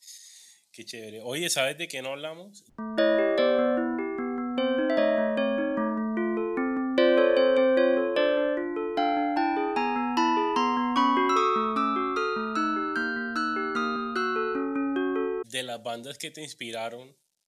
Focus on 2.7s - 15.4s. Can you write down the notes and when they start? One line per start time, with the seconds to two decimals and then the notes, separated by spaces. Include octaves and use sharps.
2.78 A3
2.98 E4 C#5 D#5
3.19 G4
3.38 B3 C5 D5
3.58 B3
3.77 E4
3.99 G4
4.18 B3
4.38 B3
4.57 C4 C5
4.78 D#4
4.90 E5
4.97 A3 C#5 D#5
5.18 A3
5.37 C4 C#5
5.58 D#4
5.77 A3
5.97 A3
6.17 F4
6.37 A4
6.57 C4
6.77 C4
6.98 F4 C5 D5
7.17 A4 C#5
7.37 C4 C5
7.57 C4 C5
7.77 F4 C#5
7.97 A4
8.16 D4 C5 D5
8.37 D4
8.57 F4
8.76 A4
8.97 D4 F5 G5
9.17 D4
9.36 E4 G5 A5
9.57 G#4
9.76 B3 G#5 A#5
9.96 B3
10.17 E4 A5 B5
10.37 G#4
10.56 B3 A#5 C6
10.77 B3
10.96 C#4 B5 C#6
11.17 F#4
11.29 E6
11.36 A4 C#6 D#6
11.56 A3
11.76 C#4 D6 E6
11.96 F#4
12.16 A4 D#6 F6
12.36 A3
12.55 D#4 E6 F#6
12.76 G4
12.96 A#3 F6 G6
13.16 A#3
13.36 D#4 E6 F#6
13.56 G4
13.75 A#3 D#6 F6
13.96 A#3
14.16 F#4 E6 F#6
14.36 A4
14.55 C#4
14.76 C#4
14.96 F#4
15.16 A4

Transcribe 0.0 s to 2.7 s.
Qué chévere. Oye, ¿sabes de qué no hablamos?